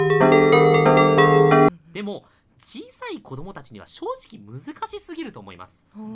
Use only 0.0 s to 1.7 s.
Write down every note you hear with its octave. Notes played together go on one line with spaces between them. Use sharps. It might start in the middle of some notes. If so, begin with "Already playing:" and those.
Already playing: D#3 G4
G#4
G3 B3 D4
A4
D#3 A#4
A4
G3 B3 D4
A4
D#3 G#4
B3 D4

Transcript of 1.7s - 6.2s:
でも小さい子供たちには正直難しすぎると思います。